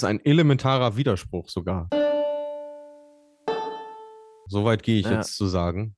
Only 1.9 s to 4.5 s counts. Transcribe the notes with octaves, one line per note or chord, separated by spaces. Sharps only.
D4
A4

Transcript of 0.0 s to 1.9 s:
ein elementarer Widerspruch sogar.